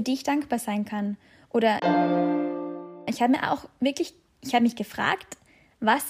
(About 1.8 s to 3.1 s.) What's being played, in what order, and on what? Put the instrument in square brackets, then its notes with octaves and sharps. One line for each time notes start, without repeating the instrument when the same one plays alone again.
[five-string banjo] F3 C5 F5 [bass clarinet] D4